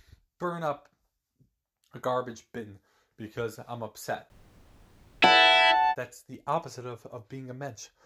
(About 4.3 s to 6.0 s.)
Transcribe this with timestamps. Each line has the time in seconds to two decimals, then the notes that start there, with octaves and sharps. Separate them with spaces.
5.24 E4 F#5 A5